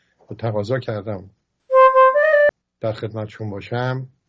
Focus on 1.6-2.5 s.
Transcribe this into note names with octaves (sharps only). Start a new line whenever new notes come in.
C5
C5
D5
D#5
D5